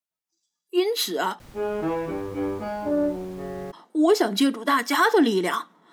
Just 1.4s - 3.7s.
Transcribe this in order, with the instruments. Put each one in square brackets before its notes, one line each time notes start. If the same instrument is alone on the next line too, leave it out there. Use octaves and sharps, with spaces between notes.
[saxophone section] G#3
E3
G2
G2
G#3
[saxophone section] F#2 [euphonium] D4
[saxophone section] F#3
C#3